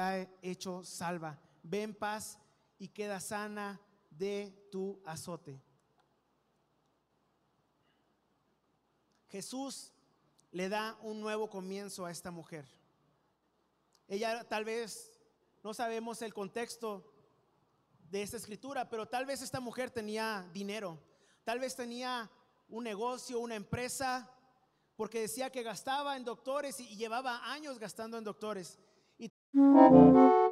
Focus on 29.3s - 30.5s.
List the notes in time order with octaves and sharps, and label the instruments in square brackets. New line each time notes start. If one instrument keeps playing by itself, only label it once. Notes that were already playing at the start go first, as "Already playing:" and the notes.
[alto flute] C#4
[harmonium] C4 D#4 E4
[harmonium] F2 D3 F3 [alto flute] C4
[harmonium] F#4 A4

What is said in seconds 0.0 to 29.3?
ha hecho salva. Ve en paz y queda sana de tu azote. Jesús le da un nuevo comienzo a esta mujer. Ella tal vez, no sabemos el contexto de esta escritura, pero tal vez esta mujer tenía dinero, tal vez tenía un negocio, una empresa, porque decía que gastaba en doctores y llevaba años gastando en doctores. Y